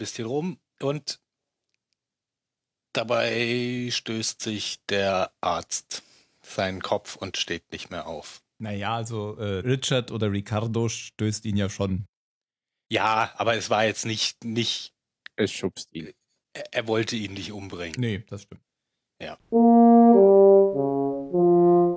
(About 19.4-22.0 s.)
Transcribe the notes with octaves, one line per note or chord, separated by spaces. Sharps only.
A#3
G3
C#3
F3